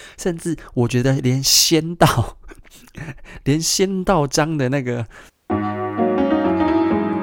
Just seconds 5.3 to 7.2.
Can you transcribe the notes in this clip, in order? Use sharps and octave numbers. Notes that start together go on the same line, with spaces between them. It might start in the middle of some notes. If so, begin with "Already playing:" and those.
G#2 F#4
F#3 A#3
C#4
D#4
F#2 E4
D#4
E4
E3 G#3 E4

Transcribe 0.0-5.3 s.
甚至我觉得连仙道，连仙道章的那个。